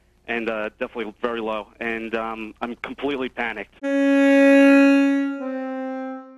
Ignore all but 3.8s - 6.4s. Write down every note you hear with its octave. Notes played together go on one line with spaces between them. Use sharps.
C#4
C4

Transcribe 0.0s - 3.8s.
and uh, definitely very low. And um, I'm completely panicked.